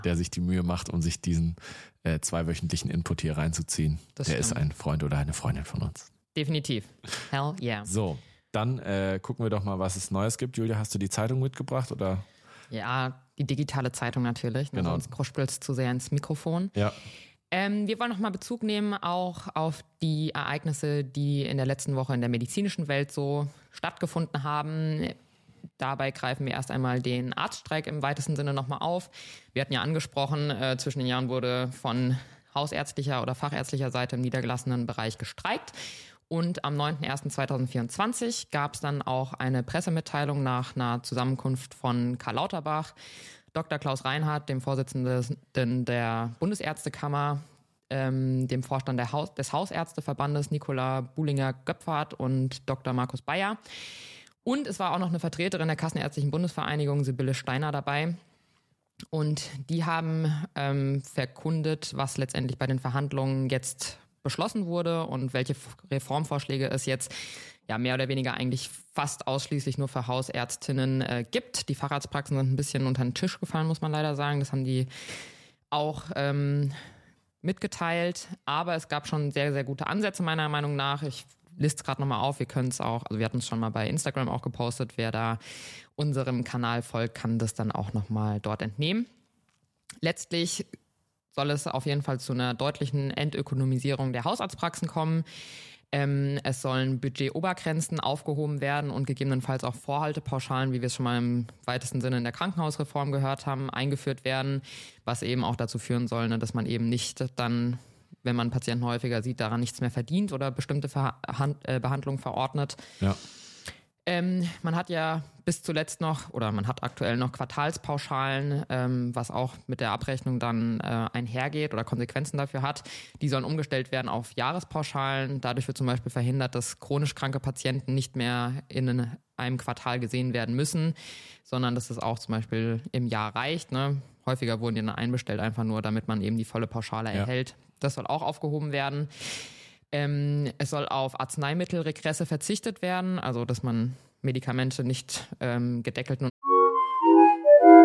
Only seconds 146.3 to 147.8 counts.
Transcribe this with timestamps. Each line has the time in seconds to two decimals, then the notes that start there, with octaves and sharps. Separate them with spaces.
146.43 C#4 F#4 A#4 C#6
146.72 C6
147.01 E4 G4 B4 A#5
147.15 G#5
147.44 D5
147.59 E4 G4 B4 F5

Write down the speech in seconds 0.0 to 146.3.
der sich die Mühe macht, um sich diesen äh, zweiwöchentlichen Input hier reinzuziehen, Das der ist stimmt. ein Freund oder eine Freundin von uns. Definitiv. Hell yeah. So, dann äh, gucken wir doch mal, was es Neues gibt. Julia, hast du die Zeitung mitgebracht oder? Ja, die digitale Zeitung natürlich. Ne? Genau. Sonst kruspelst zu sehr ins Mikrofon. Ja. Ähm, wir wollen noch mal Bezug nehmen auch auf die Ereignisse, die in der letzten Woche in der medizinischen Welt so stattgefunden haben. Dabei greifen wir erst einmal den Arztstreik im weitesten Sinne nochmal auf. Wir hatten ja angesprochen, äh, zwischen den Jahren wurde von hausärztlicher oder fachärztlicher Seite im niedergelassenen Bereich gestreikt. Und am 9.01.2024 gab es dann auch eine Pressemitteilung nach einer Zusammenkunft von Karl Lauterbach, Dr. Klaus Reinhardt, dem Vorsitzenden der Bundesärztekammer, ähm, dem Vorstand Haus des Hausärzteverbandes Nicola Buhlinger-Göpfert und Dr. Markus Bayer. Und es war auch noch eine Vertreterin der Kassenärztlichen Bundesvereinigung, Sibylle Steiner, dabei. Und die haben ähm, verkundet, was letztendlich bei den Verhandlungen jetzt beschlossen wurde und welche Reformvorschläge es jetzt ja mehr oder weniger eigentlich fast ausschließlich nur für Hausärztinnen äh, gibt. Die Facharztpraxen sind ein bisschen unter den Tisch gefallen, muss man leider sagen. Das haben die auch ähm, mitgeteilt. Aber es gab schon sehr, sehr gute Ansätze meiner Meinung nach. Ich liste gerade nochmal auf. Wir können es auch, also wir hatten es schon mal bei Instagram auch gepostet. Wer da unserem Kanal folgt, kann das dann auch nochmal dort entnehmen. Letztlich soll es auf jeden Fall zu einer deutlichen Entökonomisierung der Hausarztpraxen kommen. Ähm, es sollen Budgetobergrenzen aufgehoben werden und gegebenenfalls auch Vorhaltepauschalen, wie wir es schon mal im weitesten Sinne in der Krankenhausreform gehört haben, eingeführt werden, was eben auch dazu führen soll, ne, dass man eben nicht dann, wenn man Patienten häufiger sieht, daran nichts mehr verdient oder bestimmte Verhand äh, Behandlungen verordnet. Ja. Ähm, man hat ja bis zuletzt noch oder man hat aktuell noch Quartalspauschalen, ähm, was auch mit der Abrechnung dann äh, einhergeht oder Konsequenzen dafür hat. Die sollen umgestellt werden auf Jahrespauschalen. Dadurch wird zum Beispiel verhindert, dass chronisch kranke Patienten nicht mehr in einem Quartal gesehen werden müssen, sondern dass es auch zum Beispiel im Jahr reicht. Ne? Häufiger wurden die dann einbestellt, einfach nur, damit man eben die volle Pauschale Ja. erhält. Das soll auch aufgehoben werden. Ähm, es soll auf Arzneimittelregresse verzichtet werden, also dass man Medikamente nicht ähm, gedeckelt nur